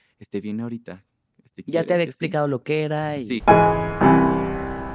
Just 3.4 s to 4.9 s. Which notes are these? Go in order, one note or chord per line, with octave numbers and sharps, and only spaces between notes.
G#2 E3 G#3 G#5
C2 C3 E3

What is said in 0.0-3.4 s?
Este, viene ahorita. Este, Ya te había Y así. explicado lo que era y Sí.